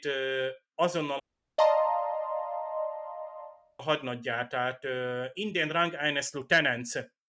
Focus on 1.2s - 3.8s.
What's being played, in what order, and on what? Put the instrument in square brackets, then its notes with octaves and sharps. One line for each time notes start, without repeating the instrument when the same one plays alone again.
[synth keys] D5 D#5 F5 A5 A#5 C6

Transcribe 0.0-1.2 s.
uh, azonnal